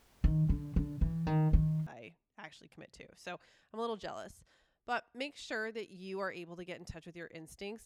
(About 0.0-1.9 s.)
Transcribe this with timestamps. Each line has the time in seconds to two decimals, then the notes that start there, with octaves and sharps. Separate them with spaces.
0.24 D#3
0.49 D3
0.76 D3
1.01 E3
1.27 D#3
1.53 D#3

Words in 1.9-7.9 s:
I actually commit to. So I'm a little jealous. But make sure that you are able to get in touch with your instincts